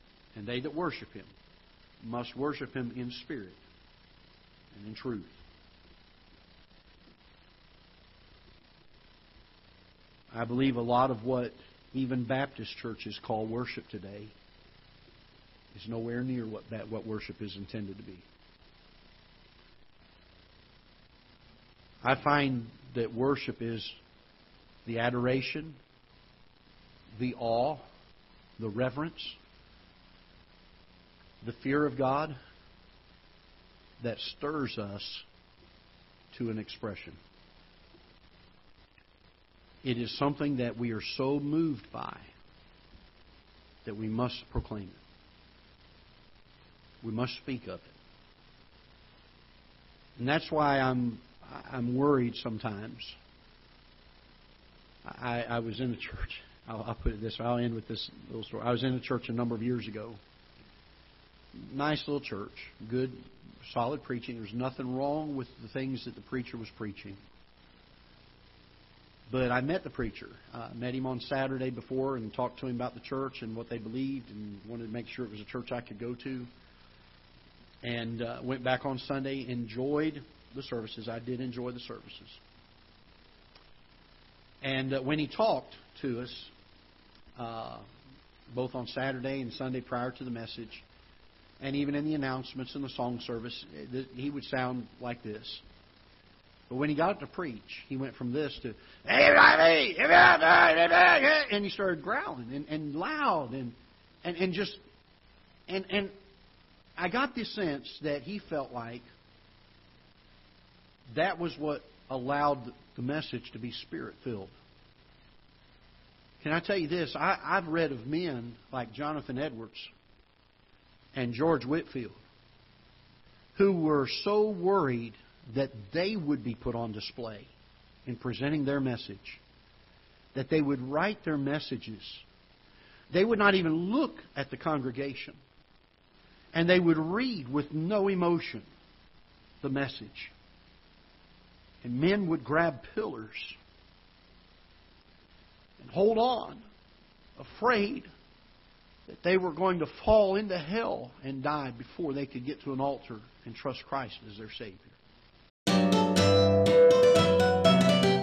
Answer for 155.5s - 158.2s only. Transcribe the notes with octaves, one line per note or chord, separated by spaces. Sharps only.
G2 F#3 G4
A4
G2 E3 E5
G2 E3
C5
D5
F#2 E3 E5
F#5
E2 C3 F#3 E5
E5
D5
G4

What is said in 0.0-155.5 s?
and they that worship him must worship him in spirit and in truth. I believe a lot of what even Baptist churches call worship today is nowhere near what that what worship is intended to be. I find that worship is the adoration, the awe, the reverence, the fear of God that stirs us to an expression. It is something that we are so moved by that we must proclaim it. We must speak of it. And that's why I'm I'm worried sometimes. I, I was in a church. I'll, I'll put it this. way. I'll end with this little story. I was in a church a number of years ago. Nice little church, good, solid preaching. There's nothing wrong with the things that the preacher was preaching. But I met the preacher. Uh, I met him on Saturday before and talked to him about the church and what they believed and wanted to make sure it was a church I could go to and uh, went back on Sunday, enjoyed the services. I did enjoy the services. And uh, when he talked to us, uh, both on Saturday and Sunday prior to the message, and even in the announcements in the song service, he would sound like this. But when he got to preach, he went from this to and he started growling and, and loud and, and and just and and I got the sense that he felt like that was what allowed the message to be spirit filled. Can I tell you this? I, I've read of men like Jonathan Edwards and George Whitefield who were so worried that they would be put on display in presenting their message that they would write their messages. They would not even look at the congregation and they would read with no emotion the message. And men would grab pillars and hold on, afraid that they were going to fall into hell and die before they could get to an altar and trust Christ as their Savior.